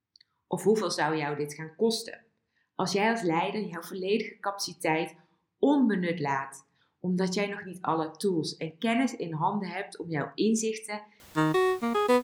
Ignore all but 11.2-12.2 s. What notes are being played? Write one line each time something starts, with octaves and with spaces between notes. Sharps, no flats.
D#3
F#4
A#3
G#4
B3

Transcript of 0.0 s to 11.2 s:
Of hoeveel zou jou dit gaan kosten? Als jij als leider jouw volledige capaciteit onbenut laat, omdat jij nog niet alle tools en kennis in handen hebt om jouw inzichten